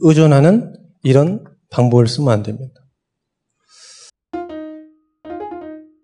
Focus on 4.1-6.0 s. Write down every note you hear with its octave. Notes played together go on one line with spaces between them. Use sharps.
F4
D#4
D#4
F4
G#4
F4
D#4